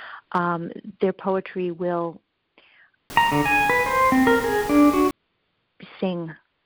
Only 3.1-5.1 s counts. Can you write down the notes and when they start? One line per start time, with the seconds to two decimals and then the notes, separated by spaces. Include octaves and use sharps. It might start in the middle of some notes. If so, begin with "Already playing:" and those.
3.17 A#5
3.32 D3
3.45 G#5
3.70 B4
3.86 C5
4.12 C4
4.27 A#4
4.44 G#4
4.69 D4
4.93 F#4